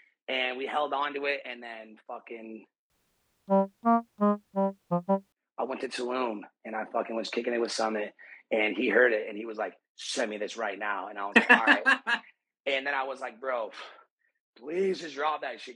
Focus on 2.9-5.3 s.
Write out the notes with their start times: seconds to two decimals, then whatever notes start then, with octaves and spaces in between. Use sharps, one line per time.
3.50 G3
3.85 A#3
4.21 G#3
4.56 G3
4.91 F3
5.09 G3